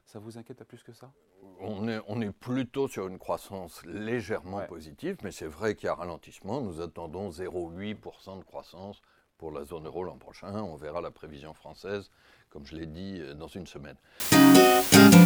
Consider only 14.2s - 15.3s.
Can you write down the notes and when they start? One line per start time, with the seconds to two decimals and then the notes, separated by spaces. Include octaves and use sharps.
14.32 C#3 F#3 D#4
14.54 C4 F#4 D#5
14.92 A2 C#3 G3 G#3 D#5 F5
15.12 F3 F#3 D4 B4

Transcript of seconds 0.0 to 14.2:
Ça vous inquiète pas plus que ça? On est, on est, plutôt sur une croissance légèrement positive, mais c'est vrai qu'il y a ralentissement. Nous attendons 0,8% de croissance pour la zone euro l'an prochain. On verra la prévision française, comme je l'ai dit, euh, dans une semaine.